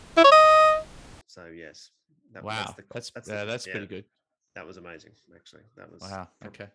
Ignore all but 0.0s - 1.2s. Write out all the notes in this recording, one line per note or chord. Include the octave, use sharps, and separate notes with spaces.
E4
C#5
D#5